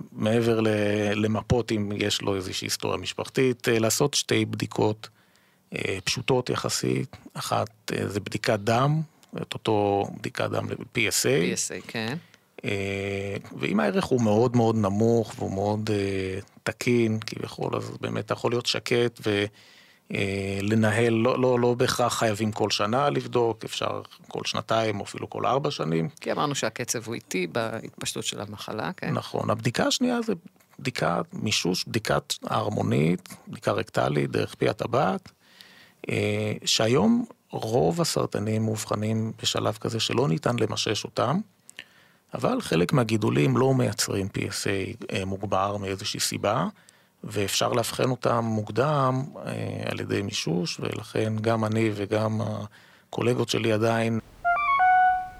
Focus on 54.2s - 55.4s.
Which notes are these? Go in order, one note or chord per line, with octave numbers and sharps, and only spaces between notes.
F5
D6
C#6
F#5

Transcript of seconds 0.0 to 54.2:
מעבר למפות אם יש לו איזושהי היסטוריה משפחתית, לעשות שתי בדיקות פשוטות יחסית. אחת זה בדיקת דם, את אותו בדיקת דם ל-PSA. PSA, כן. אה, ואם הערך הוא מאוד מאוד נמוך והוא מאוד אה, תקין כביכול, אז באמת אתה יכול להיות שקט ולנהל, לא, לא, לא בהכרח חייבים כל שנה לבדוק, אפשר כל שנתיים או אפילו כל ארבע שנים. כי אמרנו שהקצב הוא איטי בהתפשטות של המחלה, כן? נכון, הבדיקה השנייה זה בדיקת מישוש, בדיקת ההרמונית, בדיקה רקטלית דרך פי הטבעת, אה, שהיום רוב הסרטנים מאובחנים בשלב כזה שלא ניתן למשש אותם. אבל חלק מהגידולים לא מייצרים PSA אה, מוגבר מאיזושהי סיבה, ואפשר לאבחן אותם מוקדם אה, על ידי מישוש, ולכן גם אני וגם הקולגות שלי עדיין